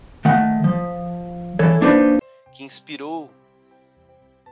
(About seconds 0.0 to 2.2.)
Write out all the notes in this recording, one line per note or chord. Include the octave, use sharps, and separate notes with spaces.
D#3 A3 F#5
F3
E3 A4 C#5
A#3 D4 D#4 G#4 B4 C5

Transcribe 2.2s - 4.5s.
que inspirou